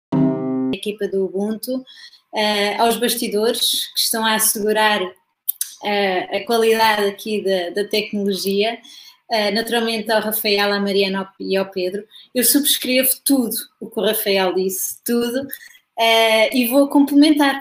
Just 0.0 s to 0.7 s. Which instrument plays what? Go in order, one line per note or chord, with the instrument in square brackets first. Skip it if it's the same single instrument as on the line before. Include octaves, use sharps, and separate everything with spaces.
[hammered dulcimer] C3 [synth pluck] D#3 F#3 C4 D#4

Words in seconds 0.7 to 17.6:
equipa do Ubuntu uh, aos bastidores que estão a assegurar uh, a qualidade aqui da, da tecnologia, uh, naturalmente ao Rafael, à Mariana e ao Pedro. Eu subscrevo tudo o que o Rafael disse, tudo. e vou complementar,